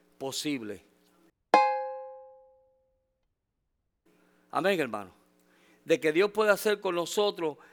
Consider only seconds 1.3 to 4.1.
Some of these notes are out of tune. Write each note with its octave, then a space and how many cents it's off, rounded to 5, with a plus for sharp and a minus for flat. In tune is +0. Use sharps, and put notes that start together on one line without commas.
C5 +0 G#5 +0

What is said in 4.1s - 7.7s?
Amén, hermano. De que Dios puede hacer con nosotros